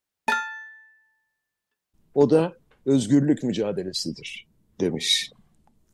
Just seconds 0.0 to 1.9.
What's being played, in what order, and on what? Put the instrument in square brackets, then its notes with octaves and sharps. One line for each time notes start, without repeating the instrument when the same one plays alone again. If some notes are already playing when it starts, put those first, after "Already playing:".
[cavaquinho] A5 [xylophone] F6 A6 D#7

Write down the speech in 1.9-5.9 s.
o da özgürlük mücadelesidir demiş.